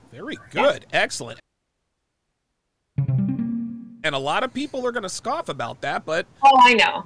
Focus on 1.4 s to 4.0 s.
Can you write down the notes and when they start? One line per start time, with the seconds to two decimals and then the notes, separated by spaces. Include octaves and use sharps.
2.98 C#3
3.08 C3
3.18 G3
3.28 C4
3.39 A#3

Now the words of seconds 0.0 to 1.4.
Very good. Excellent.